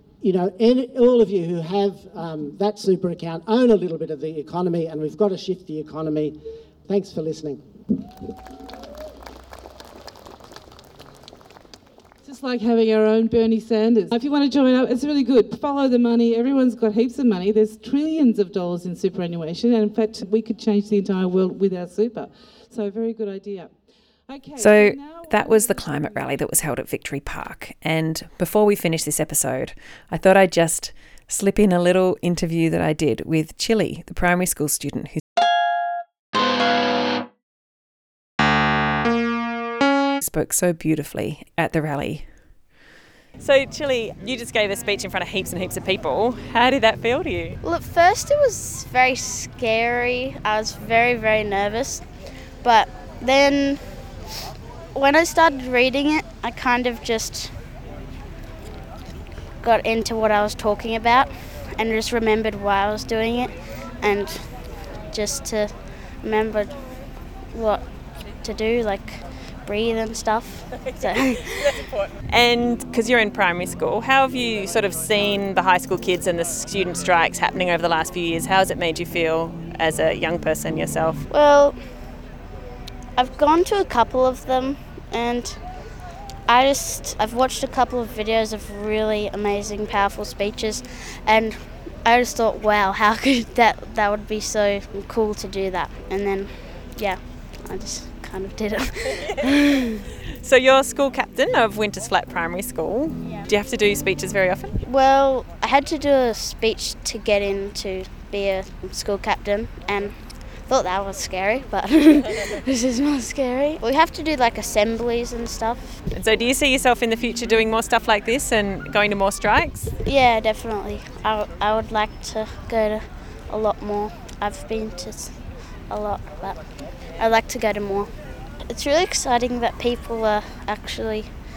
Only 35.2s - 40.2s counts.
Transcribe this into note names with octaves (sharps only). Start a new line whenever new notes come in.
F5 G#5
G#2 B3 C5
B4 C#5 F5
D2
A#3
C#4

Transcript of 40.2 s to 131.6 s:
spoke so beautifully at the rally. So, Chili, you just gave a speech in front of heaps and heaps of people. How did that feel to you? Well, at first it was very scary. I was very, very nervous. But then when I started reading it, I kind of just got into what I was talking about and just remembered why I was doing it and just to remember what to do, like breathe and stuff. So. and because you're in primary school, how have you sort of seen the high school kids and the student strikes happening over the last few years? How has it made you feel as a young person yourself? Well, I've gone to a couple of them and I just I've watched a couple of videos of really amazing, powerful speeches, and I just thought, wow, how could that that would be so cool to do that, and then yeah, I just kind of did it. so you're school captain of Winters Flat Primary School. Yeah. Do you have to do speeches very often? Well, I had to do a speech to get in to be a school captain, and thought that was scary, but this is more scary. We have to do like assemblies and stuff. And so, do you see yourself in the future doing more stuff like this and going to more strikes? Yeah, definitely. I, I would like to go to a lot more. I've been to a lot, but I'd like to go to more. It's really exciting that people are actually